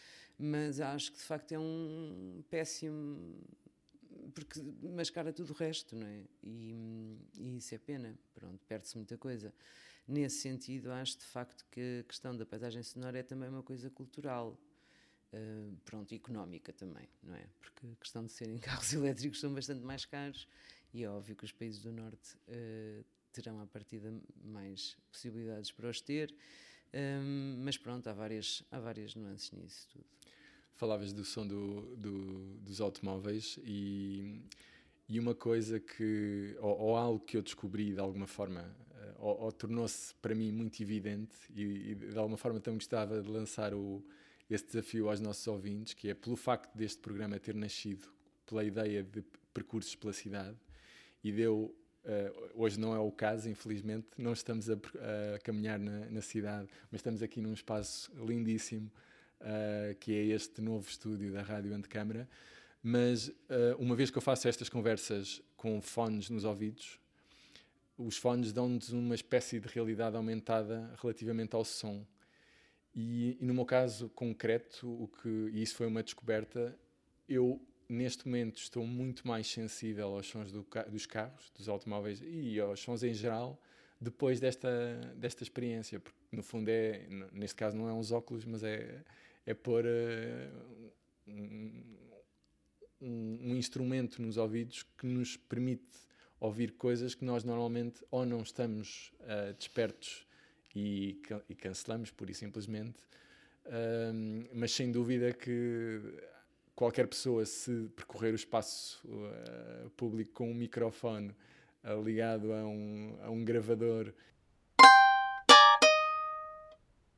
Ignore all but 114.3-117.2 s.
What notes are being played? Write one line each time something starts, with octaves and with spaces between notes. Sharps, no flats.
G5 C6
D5 G#5 A#5
D#5